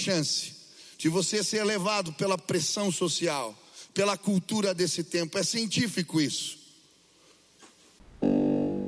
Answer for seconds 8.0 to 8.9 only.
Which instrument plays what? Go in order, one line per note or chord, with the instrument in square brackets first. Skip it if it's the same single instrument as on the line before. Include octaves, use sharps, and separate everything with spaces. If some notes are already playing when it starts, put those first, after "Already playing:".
[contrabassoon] G1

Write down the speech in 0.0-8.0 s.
chance de você ser levado pela pressão social, pela cultura desse tempo. É científico isso.